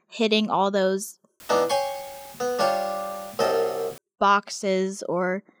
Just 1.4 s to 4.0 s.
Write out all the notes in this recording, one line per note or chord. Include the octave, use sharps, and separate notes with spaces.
E3 B3 D4 D#4
C#5 G5 G#5 C6 C#6
B3
G3 D4 F4 C#5 G5
C2 F#2 D#5 G5 A5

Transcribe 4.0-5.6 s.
boxes or